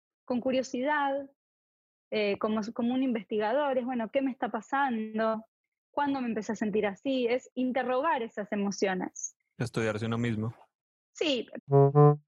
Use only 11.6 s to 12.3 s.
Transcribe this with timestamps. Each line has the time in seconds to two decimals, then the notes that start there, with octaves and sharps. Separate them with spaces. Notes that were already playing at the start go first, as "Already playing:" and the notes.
11.70 C#3
11.93 D3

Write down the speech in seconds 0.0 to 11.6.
con curiosidad, eh, como, como un investigador, es bueno, ¿qué me está pasando? ¿Cuándo me empecé a sentir así? Es interrogar esas emociones. Estudiarse uno mismo. Sí,